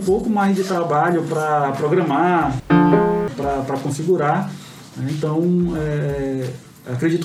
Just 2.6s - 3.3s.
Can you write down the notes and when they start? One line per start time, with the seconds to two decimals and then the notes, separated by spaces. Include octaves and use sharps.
2.70 D3 F3
2.92 F3 G#3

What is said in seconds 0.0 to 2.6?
pouco mais de trabalho para programar,